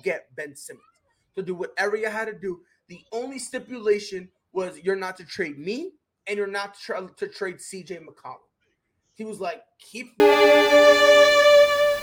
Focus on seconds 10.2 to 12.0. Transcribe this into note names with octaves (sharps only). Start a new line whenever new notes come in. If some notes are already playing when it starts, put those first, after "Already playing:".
Already playing: D4 G#4
D5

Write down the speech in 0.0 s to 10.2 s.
get Ben Simmons to do whatever you had to do. The only stipulation was you're not to trade me and you're not to, to trade CJ McCollum. He was like, keep